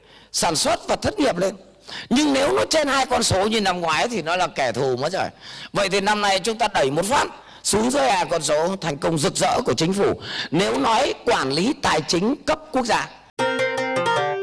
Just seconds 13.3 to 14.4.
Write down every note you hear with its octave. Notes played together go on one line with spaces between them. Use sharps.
C4 A#4
C4
C4
F3
A#4
D3 G4